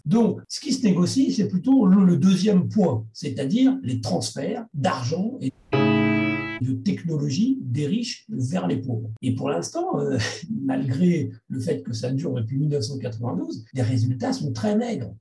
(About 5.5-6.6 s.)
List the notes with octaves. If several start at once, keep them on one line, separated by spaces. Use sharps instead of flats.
A2 C#3 D#4 E4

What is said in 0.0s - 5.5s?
Donc, ce qui se négocie, c'est plutôt le, deuxième point, c'est-à-dire les transferts d'argent et